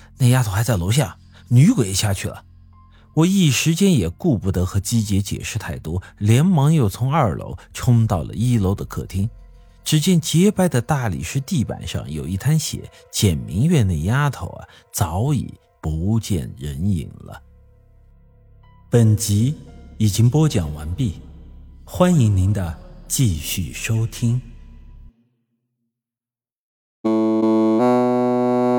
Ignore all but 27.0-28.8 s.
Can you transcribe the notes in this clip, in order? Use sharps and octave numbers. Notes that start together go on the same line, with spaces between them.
A2
A2
B2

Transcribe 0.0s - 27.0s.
那丫头还在楼下，女鬼下去了。我一时间也顾不得和姬姐解释太多，连忙又从二楼冲到了一楼的客厅。只见洁白的大理石地板上有一滩血，简明月那丫头啊，早已不见人影了。本集已经播讲完毕，欢迎您的继续收听。